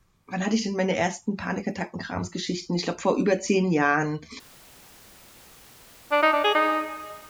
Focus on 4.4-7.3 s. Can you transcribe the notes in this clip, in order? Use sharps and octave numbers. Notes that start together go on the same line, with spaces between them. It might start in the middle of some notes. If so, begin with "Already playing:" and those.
D4
D#4
D4
G#4
D#4